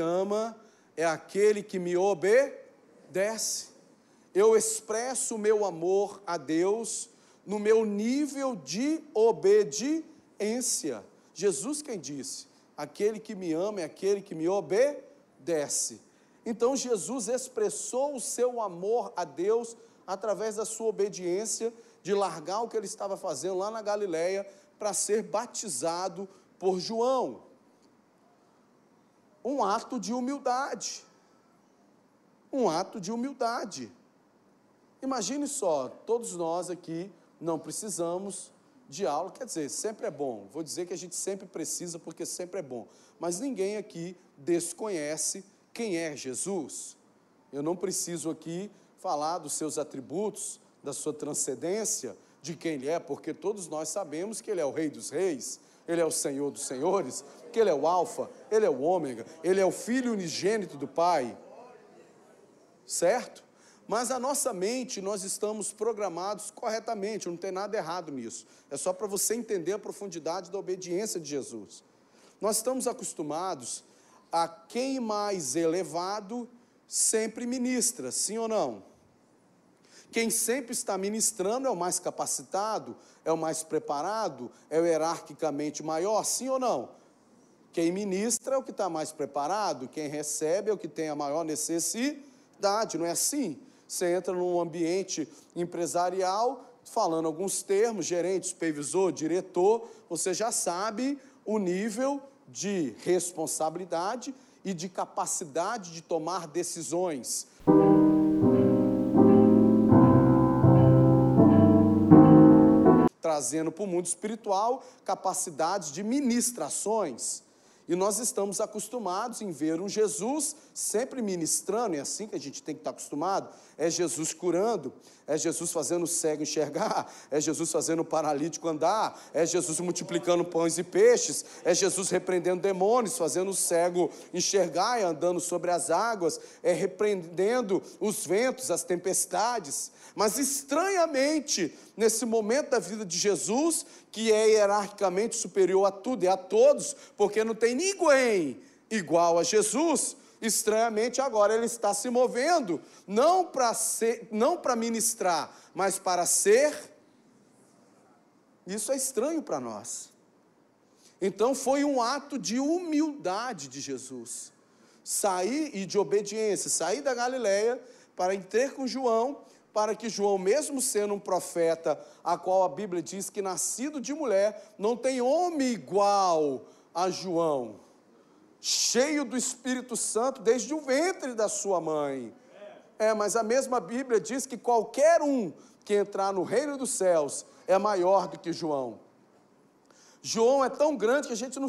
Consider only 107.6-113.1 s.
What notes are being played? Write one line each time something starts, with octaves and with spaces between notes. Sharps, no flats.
D#3 G3 D#4 G4 B4
B2 G3 C4 D#4
A2 F#3 C4 D#4 G4
C2 B2 F#3 C4
C2 C3 F#3 C4
G2 D#3 A3 E4 A4
D#2 D#3 A3 C4 F#4
E3 B3 F#4 A4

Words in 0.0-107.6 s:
ama é aquele que me obedece. Eu expresso o meu amor a Deus no meu nível de obediência. Jesus quem disse: aquele que me ama é aquele que me obedece. Então Jesus expressou o seu amor a Deus através da sua obediência, de largar o que ele estava fazendo lá na Galileia para ser batizado por João. Um ato de humildade. Um ato de humildade. Imagine só, todos nós aqui não precisamos de aula, quer dizer, sempre é bom. Vou dizer que a gente sempre precisa porque sempre é bom. Mas ninguém aqui desconhece quem é Jesus. Eu não preciso aqui falar dos seus atributos, da sua transcendência, de quem Ele é, porque todos nós sabemos que Ele é o Rei dos Reis, Ele é o Senhor dos Senhores, que Ele é o Alfa, Ele é o Ômega, Ele é o Filho unigênito do Pai. Certo? Mas a nossa mente, nós estamos programados corretamente, não tem nada errado nisso. É só para você entender a profundidade da obediência de Jesus. Nós estamos acostumados a quem mais elevado sempre ministra, sim ou não? Quem sempre está ministrando é o mais capacitado, é o mais preparado, é o hierarquicamente maior, sim ou não? Quem ministra é o que está mais preparado, quem recebe é o que tem a maior necessidade, não é assim? Você entra num ambiente empresarial, falando alguns termos, gerente, supervisor, diretor, você já sabe o nível de responsabilidade e de capacidade de tomar decisões,